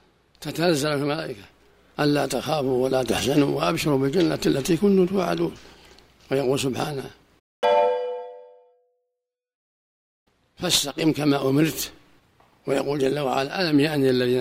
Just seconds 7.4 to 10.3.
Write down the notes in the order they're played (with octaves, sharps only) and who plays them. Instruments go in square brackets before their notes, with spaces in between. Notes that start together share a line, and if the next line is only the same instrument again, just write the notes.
[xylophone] B4 D5 F5 A5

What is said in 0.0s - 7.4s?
تتنزل الملائكة. ألا تخافوا ولا تحزنوا وأبشروا بالجنة التي كنتم توعدون. ويقول سبحانه